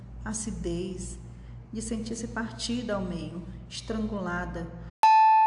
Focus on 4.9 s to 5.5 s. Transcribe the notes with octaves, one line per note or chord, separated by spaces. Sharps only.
A5